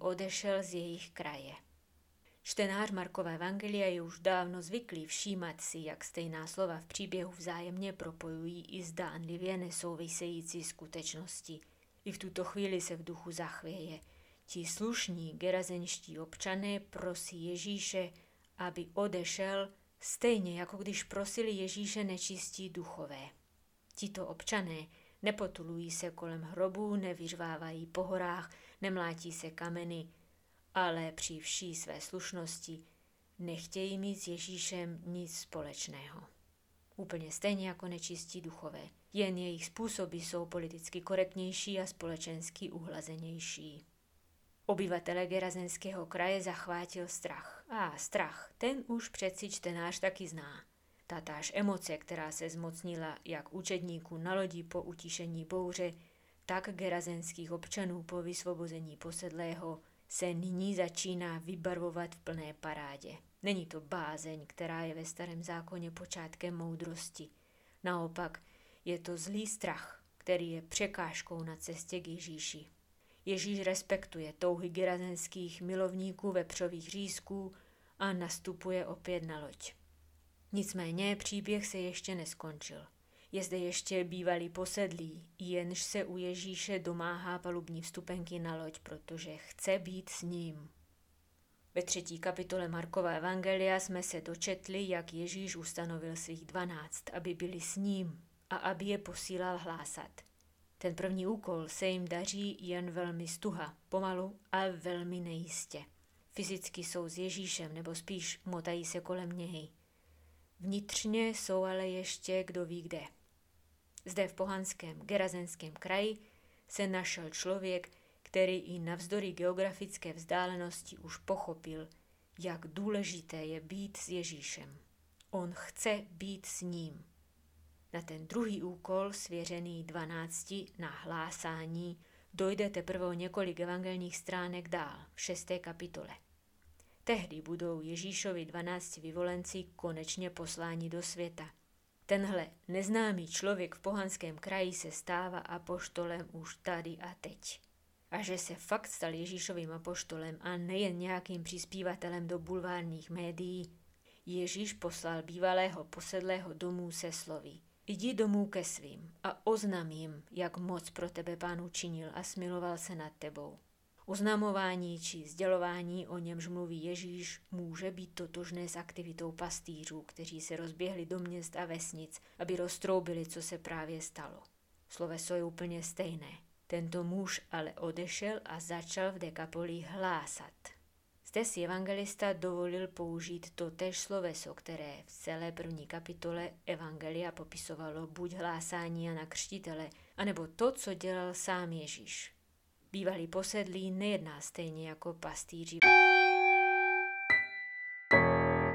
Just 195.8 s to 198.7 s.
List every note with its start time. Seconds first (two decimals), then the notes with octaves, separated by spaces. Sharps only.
195.83 F#4 G5 G#5
197.30 B6
198.11 E1 C#5 B6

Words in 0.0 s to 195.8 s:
odešel z jejich kraje. Čtenář Markova Evangelia je už dávno zvyklý všímat si, jak stejná slova v příběhu vzájemně propojují i zdánlivě nesouvisející skutečnosti. I v tuto chvíli se v duchu zachvěje. Ti slušní gerazenští občané prosí Ježíše, aby odešel, stejně jako když prosili Ježíše nečistí duchové. Tito občané Nepotulují se kolem hrobů, nevyřvávají po horách, nemlátí se kameny, ale při vší své slušnosti nechtějí mít s Ježíšem nic společného. Úplně stejně jako nečistí duchové, jen jejich způsoby jsou politicky korektnější a společensky uhlazenější. Obyvatele Gerazenského kraje zachvátil strach. A strach, ten už přeci čtenář taky zná– Tatáž emoce, která se zmocnila jak učedníků na lodi po utišení bouře, tak gerazenských občanů po vysvobození posedlého, se nyní začíná vybarvovat v plné parádě. Není to bázeň, která je ve starém zákoně počátkem moudrosti. Naopak, je to zlý strach, který je překážkou na cestě k Ježíši. Ježíš respektuje touhy gerazenských milovníků vepřových řízků a nastupuje opět na loď. Nicméně příběh se ještě neskončil. Je zde ještě bývalý posedlý, jenž se u Ježíše domáhá palubní vstupenky na loď, protože chce být s ním. Ve třetí kapitole Markova Evangelia jsme se dočetli, jak Ježíš ustanovil svých dvanáct, aby byli s ním a aby je posílal hlásat. Ten první úkol se jim daří jen velmi stuha, pomalu a velmi nejistě. Fyzicky jsou s Ježíšem, nebo spíš motají se kolem něj. Vnitřně jsou ale ještě kdo ví kde. Zde v pohanském Gerazenském kraji se našel člověk, který i navzdory geografické vzdálenosti už pochopil, jak důležité je být s Ježíšem. On chce být s ním. Na ten druhý úkol, svěřený dvanácti na hlásání, dojde teprve několik evangelních stránek dál, v šesté kapitole. Tehdy budou Ježíšovi dvanácti vyvolenci konečně posláni do světa. Tenhle neznámý člověk v pohanském kraji se stává apoštolem už tady a teď. A že se fakt stal Ježíšovým apoštolem a nejen nějakým přispívatelem do bulvárních médií, Ježíš poslal bývalého posedlého domů se slovy. Jdi domů ke svým a oznam jim, jak moc pro tebe pán učinil a smiloval se nad tebou. Oznamování či sdělování, o němž mluví Ježíš, může být totožné s aktivitou pastýřů, kteří se rozběhli do měst a vesnic, aby roztroubili, co se právě stalo. Sloveso je úplně stejné. Tento muž ale odešel a začal v dekapoli hlásat. Zde si evangelista dovolil použít to tež sloveso, které v celé první kapitole Evangelia popisovalo buď hlásání a na křtitele, anebo to, co dělal sám Ježíš. Bývalý posedlý nejedná stejně jako pastýři